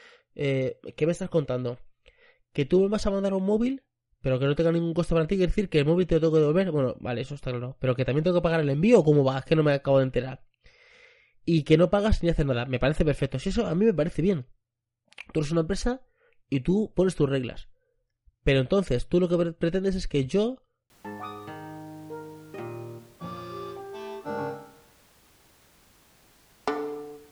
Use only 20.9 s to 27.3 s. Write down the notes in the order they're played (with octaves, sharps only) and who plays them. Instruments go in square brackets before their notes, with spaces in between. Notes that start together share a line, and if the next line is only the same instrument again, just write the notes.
[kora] G#2 [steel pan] A5
[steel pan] F#5 D6 D#6
[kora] D#3
[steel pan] A#4
[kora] A#2 D#5 [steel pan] G4
[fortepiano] F2 A#2 [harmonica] F3 C#4 D6
[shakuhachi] G4
[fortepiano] G5
[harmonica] A3 E4 A4
[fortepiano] D2 G#2 G#3 [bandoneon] D4 [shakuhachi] A#4 [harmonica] G5 E6
[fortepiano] C#3 G#5 C#6
[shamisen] D3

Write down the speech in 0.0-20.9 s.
Eh, ¿Qué me estás contando? Que tú vas a mandar un móvil, pero que no tenga ningún coste para ti, quiere decir que el móvil te lo tengo que devolver. Bueno, vale, eso está claro. Pero que también tengo que pagar el envío, ¿cómo va? Que no me acabo de enterar. Y que no pagas ni haces nada. Me parece perfecto. Si eso a mí me parece bien. Tú eres una empresa y tú pones tus reglas. Pero entonces, tú lo que pretendes es que yo